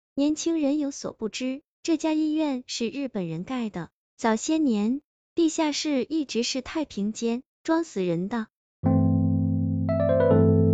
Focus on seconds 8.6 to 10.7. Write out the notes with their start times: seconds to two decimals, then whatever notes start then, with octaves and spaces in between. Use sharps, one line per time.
8.83 G2 E3 A3 C4
9.89 E5
10.00 D5
10.09 C5
10.20 B4
10.31 G2 E3 A3 C4 A4